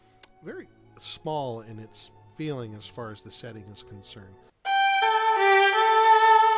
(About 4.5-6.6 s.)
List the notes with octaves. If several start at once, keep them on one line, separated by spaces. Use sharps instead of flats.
G5
A4
G4
A4